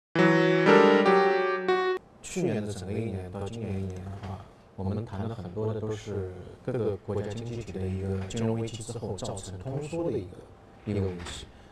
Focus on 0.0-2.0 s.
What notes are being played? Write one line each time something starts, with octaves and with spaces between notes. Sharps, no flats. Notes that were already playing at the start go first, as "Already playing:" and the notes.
E3 F#3
G3 G#3 D4 A4 A#4
F#3 G4
F#4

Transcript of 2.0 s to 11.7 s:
去年的整个一年到今年一年的话，我们谈了很多的都是各个国家经济体的一个金融危机之后造成通缩的一个一个问题。